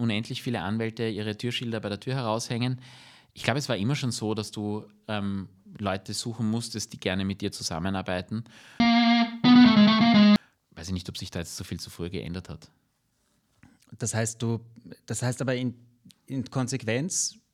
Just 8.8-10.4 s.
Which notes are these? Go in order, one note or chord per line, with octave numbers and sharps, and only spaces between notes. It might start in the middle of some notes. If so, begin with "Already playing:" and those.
Already playing: A#3
B3
B3
A3
G#3
A3
A#3
G#3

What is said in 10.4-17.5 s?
Weiß ich nicht, ob sich da jetzt so viel zu früh geändert hat. Das heißt, du, das heißt aber in, in Konsequenz